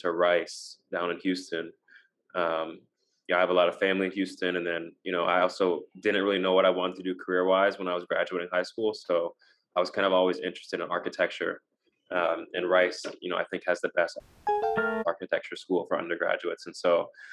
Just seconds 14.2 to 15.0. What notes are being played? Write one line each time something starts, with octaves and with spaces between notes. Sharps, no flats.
G#4 G#5
A4 F5 G5
A3 A#4 F6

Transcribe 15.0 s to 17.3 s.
architecture school for undergraduates. And so